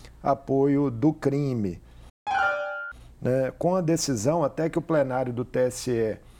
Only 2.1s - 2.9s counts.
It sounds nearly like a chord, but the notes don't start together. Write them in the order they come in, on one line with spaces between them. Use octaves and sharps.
G#5 G5 F#6 F6 D5